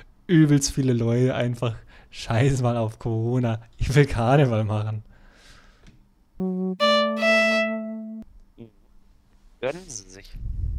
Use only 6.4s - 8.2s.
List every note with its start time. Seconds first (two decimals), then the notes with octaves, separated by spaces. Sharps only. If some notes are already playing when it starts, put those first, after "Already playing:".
Already playing: F#3
6.80 A3 D5
7.20 E5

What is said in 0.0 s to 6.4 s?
Übelst viele Leute einfach scheiß mal auf Corona. Ich will Karneval machen.